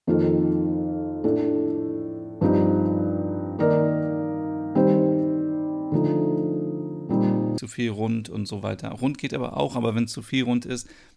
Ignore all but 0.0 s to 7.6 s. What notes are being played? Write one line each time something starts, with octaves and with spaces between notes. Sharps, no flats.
F2 D#3 A#3 F4 A4
A2 A3 D4
G2 F3 C4 D#4 G4
D#3 A#3 D#4 A#4 D5
D#3 G3 C4 G4 C5
D3 F3 A3 D#4
A#2 G3 C4 D#4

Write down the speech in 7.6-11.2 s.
so viel rund und so weiter. Rund geht aber auch, aber wenn es zu viel rund ist,